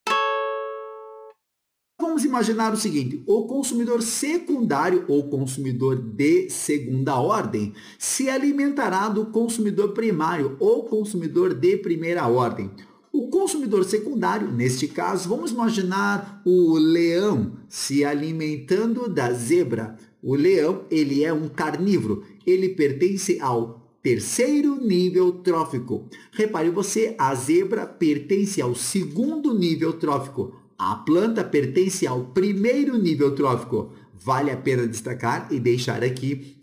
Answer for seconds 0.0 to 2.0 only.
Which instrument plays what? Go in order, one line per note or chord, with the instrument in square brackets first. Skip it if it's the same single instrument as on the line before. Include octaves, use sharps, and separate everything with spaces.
[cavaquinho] A4 C#5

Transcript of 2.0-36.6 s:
vamos imaginar o seguinte: o consumidor secundário ou consumidor de segunda ordem se alimentará do consumidor primário ou consumidor de primeira ordem. O consumidor secundário, neste caso, vamos imaginar o leão se alimentando da zebra. O leão, ele é um carnívoro, ele pertence ao terceiro nível trófico. Repare você, a zebra pertence ao segundo nível trófico. A planta pertence ao primeiro nível trófico. Vale a pena destacar e deixar aqui